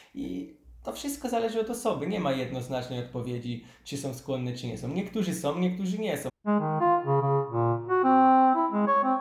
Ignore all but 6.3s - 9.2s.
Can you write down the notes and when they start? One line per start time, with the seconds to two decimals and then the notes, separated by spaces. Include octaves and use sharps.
6.46 G#3
6.60 D#3
6.80 F4
7.05 C#3
7.21 C#3
7.49 A#2
7.89 F#4
8.04 C4
8.55 E4
8.72 G#3
8.87 C#5
9.04 C4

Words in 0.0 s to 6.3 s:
i to wszystko zależy od osoby. Nie ma jednoznacznej odpowiedzi, czy są skłonne, czy nie są. Niektórzy są, niektórzy nie są.